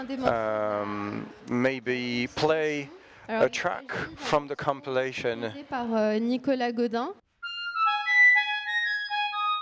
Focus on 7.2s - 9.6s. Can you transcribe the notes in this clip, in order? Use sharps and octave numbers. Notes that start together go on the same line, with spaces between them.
F6
E6
G#5
B6
G#5
A#6
G#6
G#5
D#6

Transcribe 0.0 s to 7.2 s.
um, maybe play a track from the compilation. Godin.